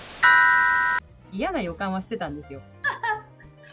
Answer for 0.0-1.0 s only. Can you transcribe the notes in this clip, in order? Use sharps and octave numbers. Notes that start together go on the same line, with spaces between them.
B5 E6 F#6 G6 A#6 B6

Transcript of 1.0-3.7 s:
嫌な予感はしてたんですよ。